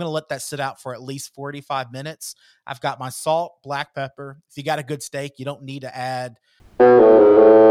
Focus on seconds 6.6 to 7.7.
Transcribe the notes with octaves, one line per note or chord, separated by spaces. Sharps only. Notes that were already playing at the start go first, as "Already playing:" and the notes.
B2
A2
G#2
A2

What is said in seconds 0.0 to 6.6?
to let that sit out for at least 45 minutes. I've got my salt, black pepper. If you got a good steak, you don't need to add